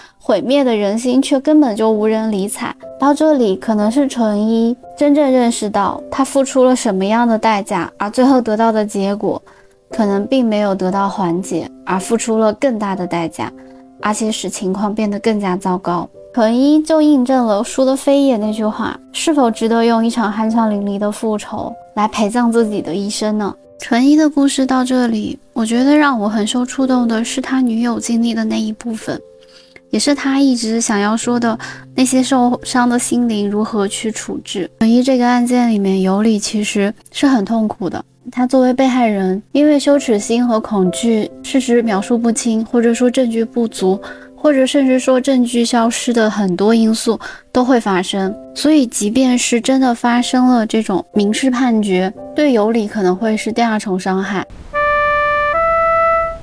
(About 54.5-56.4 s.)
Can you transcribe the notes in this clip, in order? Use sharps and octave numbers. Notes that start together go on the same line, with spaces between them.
D5
E5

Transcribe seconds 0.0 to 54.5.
毁灭的人心，却根本就无人理睬。到这里，可能是纯一真正认识到他付出了什么样的代价，而最后得到的结果，可能并没有得到缓解，而付出了更大的代价，而且使情况变得更加糟糕。纯一就印证了输的飞也那句话：是否值得用一场酣畅淋漓的复仇？来陪葬自己的一生呢？纯一的故事到这里，我觉得让我很受触动的是他女友经历的那一部分，也是他一直想要说的那些受伤的心灵如何去处置。纯一这个案件里面，尤里其实是很痛苦的。他作为被害人，因为羞耻心和恐惧，事实描述不清，或者说证据不足。或者甚至说证据消失的很多因素都会发生，所以即便是真的发生了这种民事判决，对尤里可能会是第二重伤害。